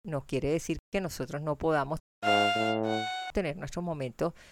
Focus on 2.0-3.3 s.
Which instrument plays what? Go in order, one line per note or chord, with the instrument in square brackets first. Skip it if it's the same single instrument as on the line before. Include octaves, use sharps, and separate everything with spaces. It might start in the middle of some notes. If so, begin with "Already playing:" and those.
[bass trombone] G#2 [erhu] F5
[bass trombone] A2
[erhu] F#5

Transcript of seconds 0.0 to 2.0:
no quiere decir que nosotros no podamos